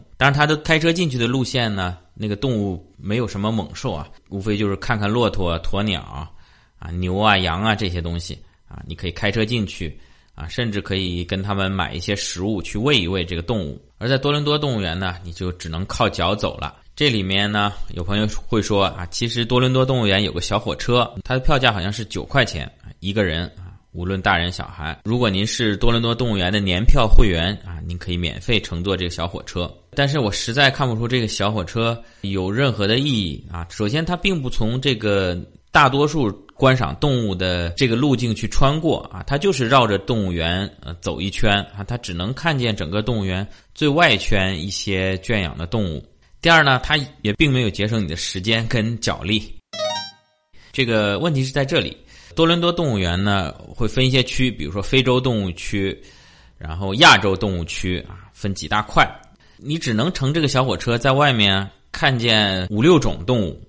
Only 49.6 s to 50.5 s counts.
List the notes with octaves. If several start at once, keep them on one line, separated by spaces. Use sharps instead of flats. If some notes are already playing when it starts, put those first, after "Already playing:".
E5
D#5
F#5
A#5
G5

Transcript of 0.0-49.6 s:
当然，它的开车进去的路线呢，那个动物没有什么猛兽啊，无非就是看看骆驼、鸵鸟啊、牛啊、羊啊这些东西啊，你可以开车进去。啊，甚至可以跟他们买一些食物去喂一喂这个动物。而在多伦多动物园呢，你就只能靠脚走了。这里面呢，有朋友会说啊，其实多伦多动物园有个小火车，它的票价好像是九块钱一个人啊，无论大人小孩。如果您是多伦多动物园的年票会员啊，您可以免费乘坐这个小火车。但是我实在看不出这个小火车有任何的意义啊。首先，它并不从这个大多数观赏动物的这个路径去穿过啊，它就是绕着动物园呃走一圈啊，它只能看见整个动物园最外圈一些圈养的动物。第二呢，它也并没有节省你的时间跟脚力。